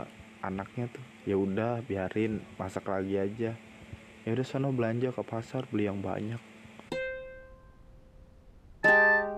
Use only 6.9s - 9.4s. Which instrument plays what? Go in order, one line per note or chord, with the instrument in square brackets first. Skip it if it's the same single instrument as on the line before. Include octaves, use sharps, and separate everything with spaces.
[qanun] C5
[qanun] G#3 G4 [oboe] A5